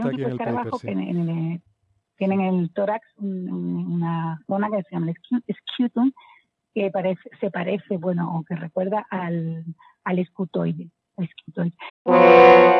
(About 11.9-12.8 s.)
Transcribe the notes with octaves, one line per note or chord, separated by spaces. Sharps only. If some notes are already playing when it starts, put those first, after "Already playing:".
F3 F#3 B3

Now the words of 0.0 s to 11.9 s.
un tipo de escarabajo paper, sí. que en- en el- tienen en el tórax un- un- una zona que se llama el scu- scutum, que parece, se parece, bueno, o que recuerda al, al escutoide. al.